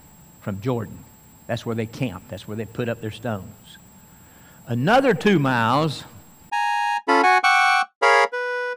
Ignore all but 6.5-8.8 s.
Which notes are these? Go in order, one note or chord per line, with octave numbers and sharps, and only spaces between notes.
G#5 A#5
C#4 F4 A4 B5
F#4 F#5 G#5
F#5 G5 C#6 D6 E6 F#6
G#4 A#4 C#5 F5 B5
B4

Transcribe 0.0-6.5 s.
from Jordan. That's where they camp, that's where they put up their stones. Another two miles